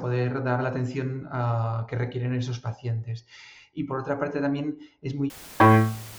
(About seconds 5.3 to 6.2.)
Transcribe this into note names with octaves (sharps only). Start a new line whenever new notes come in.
A2